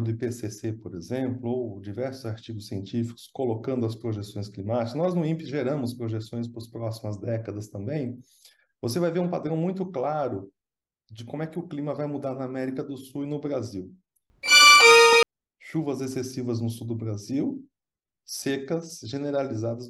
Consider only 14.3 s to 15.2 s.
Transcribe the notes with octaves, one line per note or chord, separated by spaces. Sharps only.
D6 F#6 D7
A#4 D#6